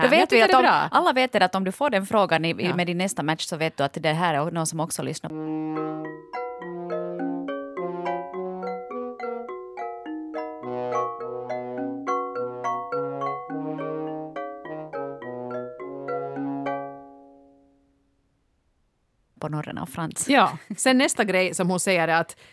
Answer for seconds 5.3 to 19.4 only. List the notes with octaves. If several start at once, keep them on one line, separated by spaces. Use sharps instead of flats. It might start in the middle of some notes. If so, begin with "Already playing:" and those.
Already playing: D#3
D#4
F#4 A#4
F4
B4 F#5 B5
F3 F4
A#4 D#5
C#4
G#4 C#5
F3 F#4
C#5 F5 G#5 B5
F#3 F#4
B4 F#5
B3 G#4
A#3 B4 F#5
F#4
A#4 F5 G#5
D#4
A#4 D#5 F#5 B5
B2 F#4
A#4 F5 G#5 C#6
B2 A#4
D#5 F#5
C#4
F#4 B4 F#5 C#6
B2 B4
F5 A#5 C#6
C#3 B4
C#6
F#5
D#3 C#4
G#4 C#5
D#4
G#4 C#5 F5
D#3 F4
C#3 A#4 C#5 G#5
B2 F4
B4 D#5
C#3 F#4
B4 F5
C#4
G#4 C#5 F5 G#5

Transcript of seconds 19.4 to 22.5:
på Norrena och Frans. Ja, sen nästa grej som hon säger är att